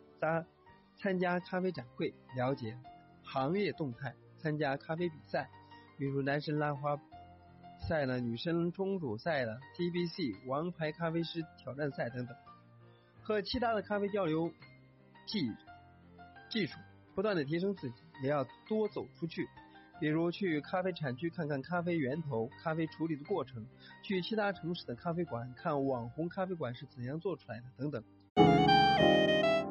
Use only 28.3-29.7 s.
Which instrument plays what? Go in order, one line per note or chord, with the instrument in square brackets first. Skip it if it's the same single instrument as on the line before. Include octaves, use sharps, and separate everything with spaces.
[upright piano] D2 C#3 E3 G#3 [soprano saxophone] F#5
[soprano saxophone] F5
F#5
G5
[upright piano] D#3 G3 C4 F4 [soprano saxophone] D#5
[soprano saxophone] D#5
E5